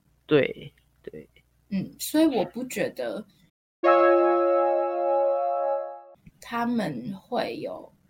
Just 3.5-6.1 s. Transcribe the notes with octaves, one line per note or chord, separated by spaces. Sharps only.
F4 C#5 D#5 F5 G#5 E6